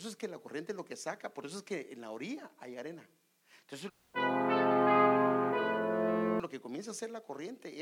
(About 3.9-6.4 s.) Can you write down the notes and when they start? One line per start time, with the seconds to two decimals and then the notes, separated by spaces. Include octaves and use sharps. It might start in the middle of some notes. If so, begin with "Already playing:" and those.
4.14 C3 F3 G#3 B4
4.48 A4
4.83 G#4
5.51 A2 F3 A3 B4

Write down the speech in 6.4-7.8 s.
lo que comienza a hacer la corriente